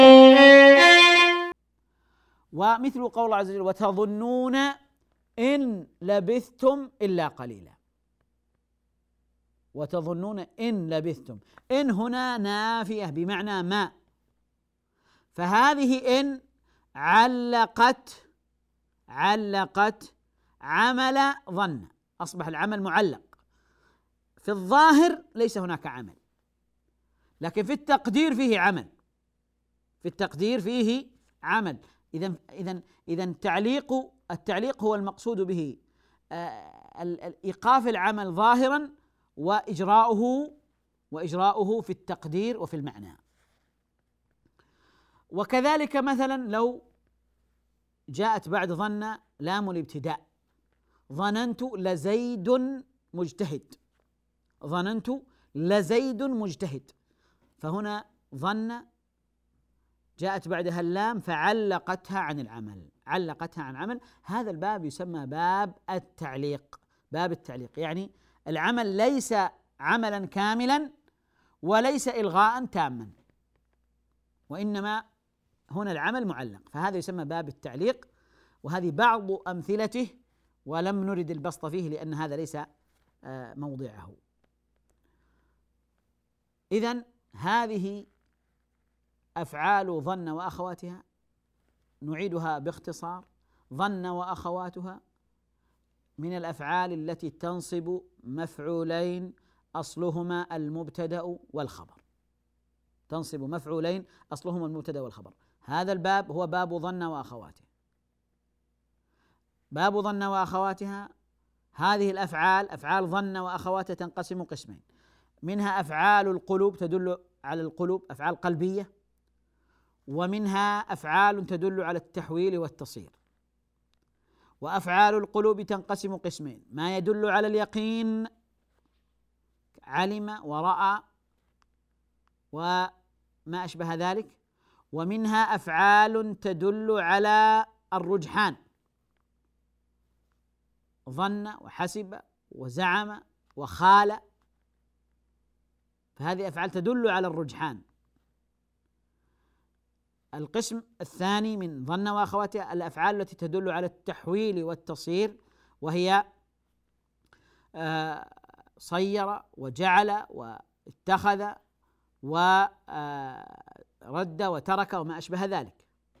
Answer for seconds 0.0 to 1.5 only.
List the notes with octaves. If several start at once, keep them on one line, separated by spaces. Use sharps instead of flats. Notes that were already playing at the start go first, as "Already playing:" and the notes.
Already playing: C4
C#4
F4